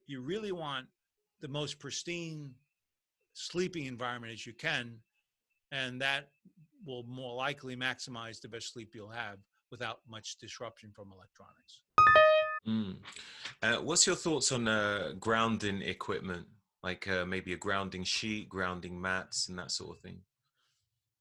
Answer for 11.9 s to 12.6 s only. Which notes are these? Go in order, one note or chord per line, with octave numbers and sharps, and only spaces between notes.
D#6
A6
D#5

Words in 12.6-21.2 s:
Mm. Uh, what's your thoughts on uh, grounding equipment, like uh, maybe a grounding sheet, grounding mats, and that sort of thing?